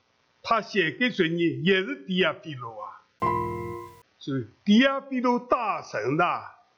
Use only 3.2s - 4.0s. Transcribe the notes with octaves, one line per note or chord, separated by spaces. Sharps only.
B1 E2 G#2 F4 A#4 B5 C6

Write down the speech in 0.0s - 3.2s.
他写给谁呢？也是迪亚比鲁啊。